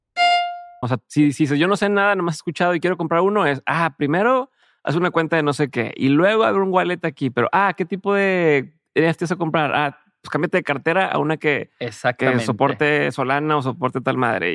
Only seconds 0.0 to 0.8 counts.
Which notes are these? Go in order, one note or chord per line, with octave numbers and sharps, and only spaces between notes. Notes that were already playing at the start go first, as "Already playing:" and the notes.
F5